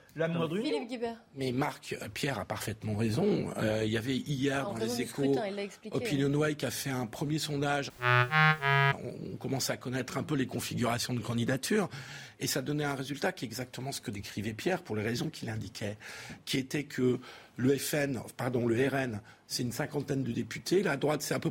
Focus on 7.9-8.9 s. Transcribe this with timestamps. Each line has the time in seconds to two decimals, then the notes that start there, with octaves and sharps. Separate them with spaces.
8.01 B2
8.30 D#3
8.60 C#3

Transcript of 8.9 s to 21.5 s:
On, on commence à connaître un peu les configurations de candidature. Et ça donnait un résultat qui est exactement ce que décrivait Pierre pour les raisons qu'il indiquait, qui était que le FN, pardon, le RN, c'est une cinquantaine de députés, la droite c'est à peu